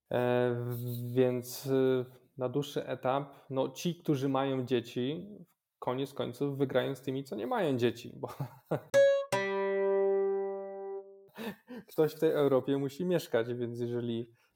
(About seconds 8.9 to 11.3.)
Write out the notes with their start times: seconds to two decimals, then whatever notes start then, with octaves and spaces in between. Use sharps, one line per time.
8.94 C#5
9.32 G3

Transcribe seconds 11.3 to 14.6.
ktoś w tej Europie musi mieszkać, więc jeżeli